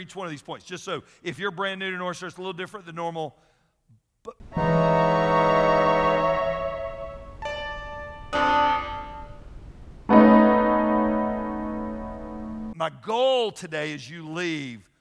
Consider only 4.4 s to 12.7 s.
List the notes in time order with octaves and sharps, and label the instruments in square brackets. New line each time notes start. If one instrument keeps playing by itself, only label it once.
[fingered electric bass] E3 [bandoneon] G#3 B3 D#4 [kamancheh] C#5 E5 [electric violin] A#5 C#6
[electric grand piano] D5 A5
[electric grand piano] F2 F3 D#6 [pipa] D4
[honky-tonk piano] A3 B3 C#4 D#4